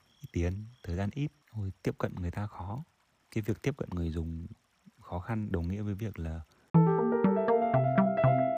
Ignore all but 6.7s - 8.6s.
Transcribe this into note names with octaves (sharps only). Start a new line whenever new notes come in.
E3 A4
G4
A#3 A4
A#4
G3 A4
E5
A#3 F5
F5
C3 E5
F5
G3 E5
F5
E5
C3 F5
E5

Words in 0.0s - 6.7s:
ít tiền thời gian ít rồi tiếp cận người ta khó. Cái việc tiếp cận người dùng khó khăn đồng nghĩa với việc là